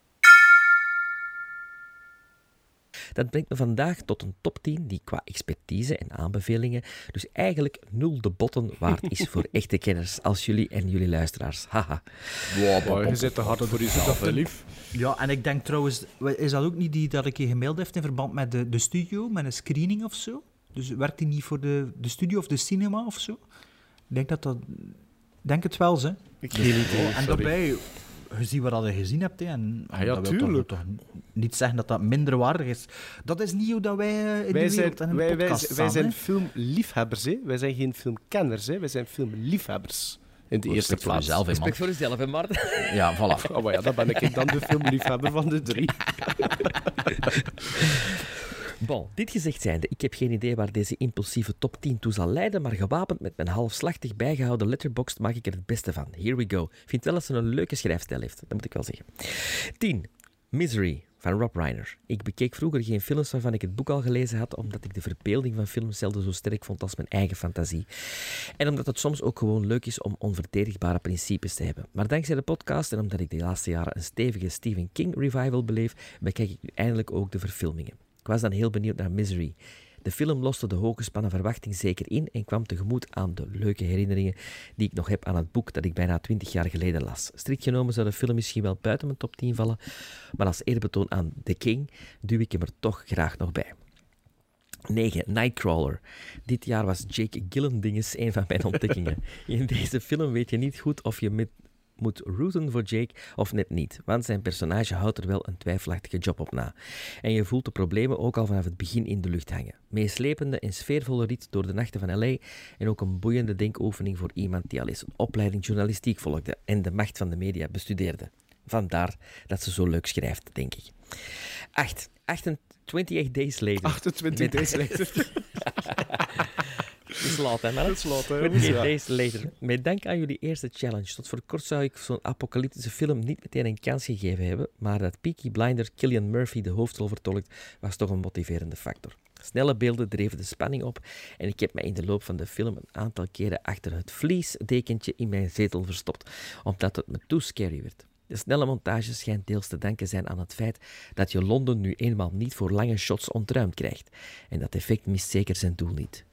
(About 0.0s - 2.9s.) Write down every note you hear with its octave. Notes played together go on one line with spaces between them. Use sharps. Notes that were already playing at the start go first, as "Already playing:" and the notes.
F6 A6 C#7